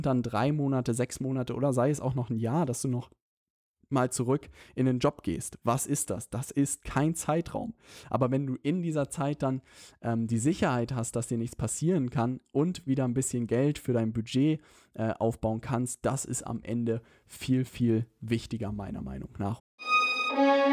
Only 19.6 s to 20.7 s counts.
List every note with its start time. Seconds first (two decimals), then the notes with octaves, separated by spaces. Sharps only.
19.84 D#6
20.34 C#4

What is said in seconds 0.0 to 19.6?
dann drei Monate, sechs Monate oder sei es auch noch ein Jahr, dass du noch mal zurück in den Job gehst. Was ist das? Das ist kein Zeitraum. Aber wenn du in dieser Zeit dann ähm, die Sicherheit hast, dass dir nichts passieren kann und wieder ein bisschen Geld für dein Budget äh, aufbauen kannst, das ist am Ende viel, viel wichtiger meiner Meinung nach.